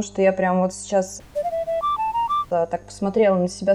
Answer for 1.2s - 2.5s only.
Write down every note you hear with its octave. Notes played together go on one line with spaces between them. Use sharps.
D5
F5
E5
E5
D6
A5
A#5
D6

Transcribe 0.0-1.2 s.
что я прям вот сейчас